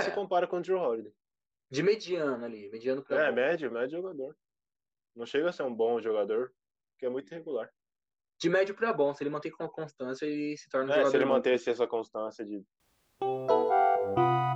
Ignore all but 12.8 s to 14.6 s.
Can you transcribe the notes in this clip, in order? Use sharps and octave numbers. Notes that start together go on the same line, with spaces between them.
C3 G4
B3 E4 A4 B4 E5
G4 F5 F#5
G2
C3 F4 F#5 B5 D#6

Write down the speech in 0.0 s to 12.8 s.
se compara com o Drew Holiday. De mediano ali, mediano pra É, bom. médio, médio jogador. Não chega a ser um bom jogador, porque é muito irregular. De médio pra bom, se ele mantém com constância, ele se torna um É, jogador se ele bom. mantesse essa constância de